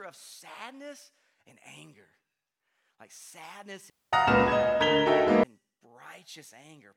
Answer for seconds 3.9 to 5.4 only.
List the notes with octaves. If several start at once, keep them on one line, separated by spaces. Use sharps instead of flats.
F5 F#5 A#5 D#6 F6 A#6
C#2 A#2 B4 F6 E7
D#5 G#6
D2 A#4 G#6 B6 F7 G7
D#4 F#4 A4 D#5 E5 G5
G#3 A#3 B3 D#4